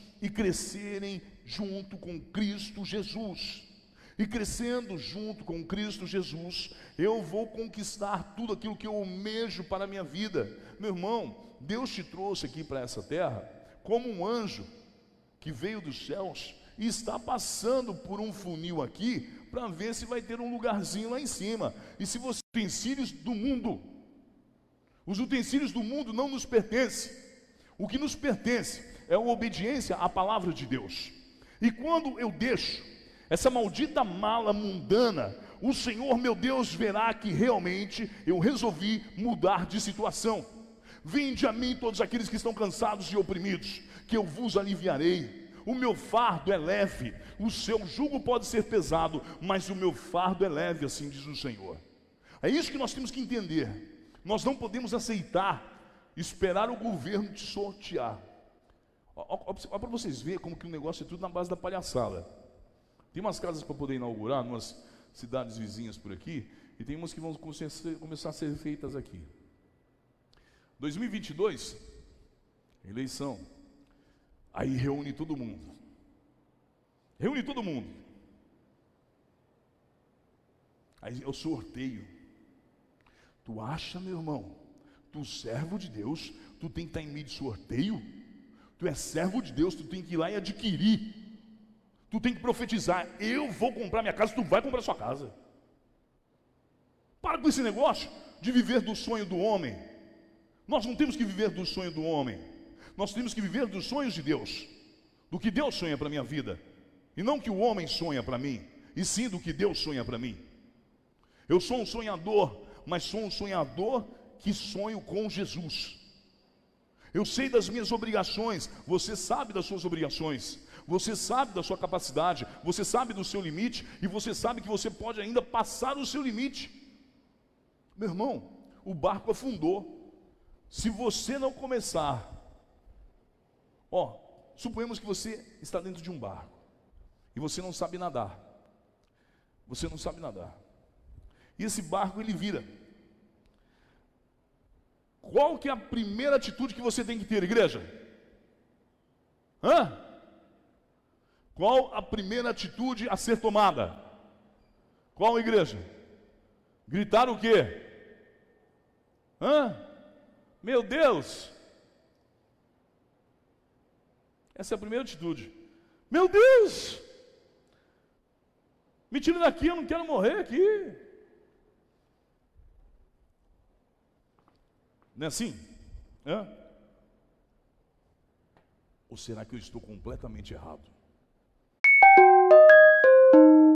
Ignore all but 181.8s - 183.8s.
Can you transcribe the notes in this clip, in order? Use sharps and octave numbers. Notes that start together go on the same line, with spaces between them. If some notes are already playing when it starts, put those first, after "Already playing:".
C#7
G5
F#4
D#5
G#6
C5
D#4